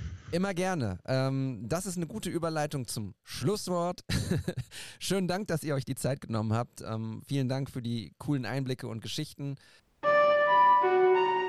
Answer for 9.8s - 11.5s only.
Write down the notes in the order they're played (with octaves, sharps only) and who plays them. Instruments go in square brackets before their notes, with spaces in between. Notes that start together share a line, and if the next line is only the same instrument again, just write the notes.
[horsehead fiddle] D5
B5
F#4
A#5